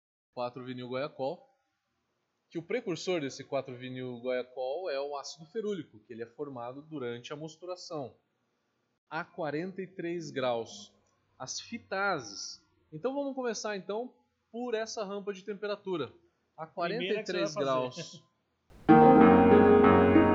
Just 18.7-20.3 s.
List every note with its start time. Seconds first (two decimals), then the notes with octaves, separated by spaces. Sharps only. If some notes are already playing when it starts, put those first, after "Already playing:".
18.89 D#3 A#3
19.02 C4
19.16 F#2 A#3
19.51 G#3
19.84 F#2
20.15 D#4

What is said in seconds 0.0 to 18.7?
4-vinil goiacol, que o precursor desse 4-vinil goiacol é o ácido ferúlico, que ele é formado durante a mosturação a 43 graus. As fitases. Então vamos começar então por essa rampa de temperatura a 43 graus.